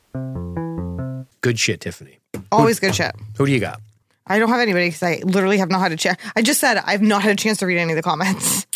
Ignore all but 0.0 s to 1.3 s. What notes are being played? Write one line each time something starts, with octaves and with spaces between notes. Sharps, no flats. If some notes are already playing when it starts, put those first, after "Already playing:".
C3
F2
E3
F2
C3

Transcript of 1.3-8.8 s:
Good shit, Tiffany. Always good shit. Who do you got? I don't have anybody because I literally have not had a chance. I just said I've not had a chance to read any of the comments.